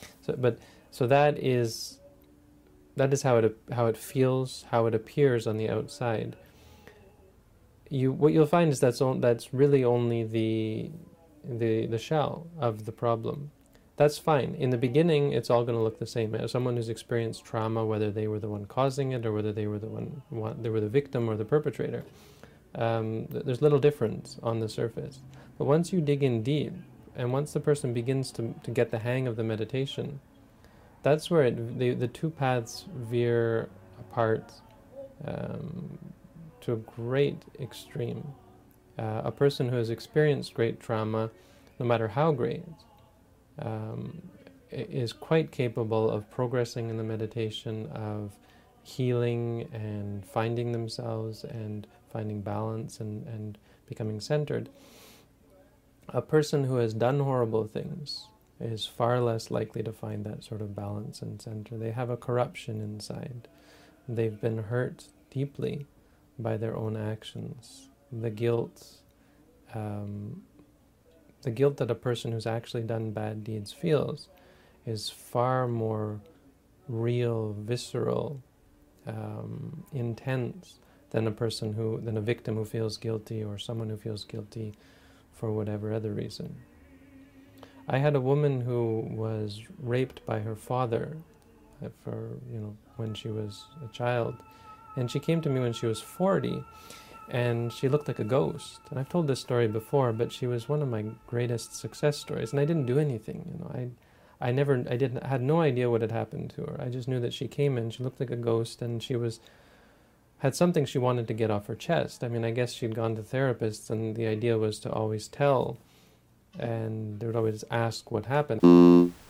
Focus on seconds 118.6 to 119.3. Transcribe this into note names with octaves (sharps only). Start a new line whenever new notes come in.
F2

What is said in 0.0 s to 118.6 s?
So, but so that is that is how it how it feels, how it appears on the outside. You what you'll find is that's that's really only the the the shell of the problem that's fine. In the beginning, it's all going to look the same. As someone who's experienced trauma, whether they were the one causing it or whether they were the one, one they were the victim or the perpetrator, um, th- there's little difference on the surface. But once you dig in deep, and once the person begins to, to get the hang of the meditation, that's where it, the, the two paths veer apart um, to a great extreme. Uh, a person who has experienced great trauma, no matter how great, um, is quite capable of progressing in the meditation of healing and finding themselves and finding balance and, and becoming centered. A person who has done horrible things is far less likely to find that sort of balance and center. They have a corruption inside. They've been hurt deeply by their own actions. The guilt um, the guilt that a person who's actually done bad deeds feels is far more real, visceral, um, intense than a person who, than a victim who feels guilty or someone who feels guilty for whatever other reason. I had a woman who was raped by her father uh, for, you know, when she was a child. And she came to me when she was 40 and she looked like a ghost. And I've told this story before, but she was one of my greatest success stories. And I didn't do anything, you know. I, I never, I didn't, had no idea what had happened to her. I just knew that she came in. She looked like a ghost, and she was had something she wanted to get off her chest. I mean, I guess she'd gone to therapists, and the idea was to always tell, and they would always ask what happened.